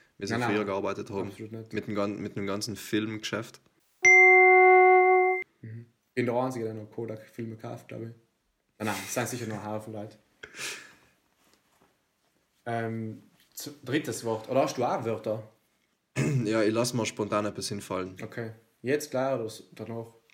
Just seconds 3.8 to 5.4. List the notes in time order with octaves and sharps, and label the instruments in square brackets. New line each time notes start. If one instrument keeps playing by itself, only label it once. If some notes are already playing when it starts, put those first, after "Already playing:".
[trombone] F#4 [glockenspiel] C7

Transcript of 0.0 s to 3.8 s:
wie sie Nein, nein. früher gearbeitet haben. Mit dem, mit dem ganzen Filmgeschäft.